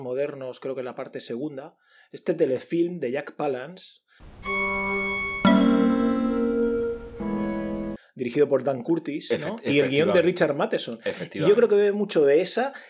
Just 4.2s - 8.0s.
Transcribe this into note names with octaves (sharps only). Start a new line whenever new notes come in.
G3 C#6
G3 A#3 C4 C#4 E4 A#4 E5
A#4
E3 G#3 A3 B3 E4 C#5